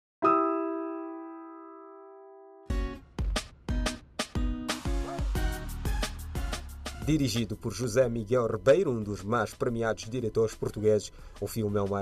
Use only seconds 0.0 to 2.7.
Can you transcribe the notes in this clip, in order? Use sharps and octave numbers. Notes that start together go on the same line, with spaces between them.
E4 G4 D#6 E6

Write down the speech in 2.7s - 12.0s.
Dirigido por José Miguel Ribeiro, um dos mais premiados diretores portugueses, o filme é uma